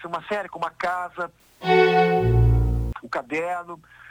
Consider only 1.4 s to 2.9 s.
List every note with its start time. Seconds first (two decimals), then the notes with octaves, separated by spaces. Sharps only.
1.63 F3 F#4 A4
2.21 A#1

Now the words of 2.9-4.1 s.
O Caderno.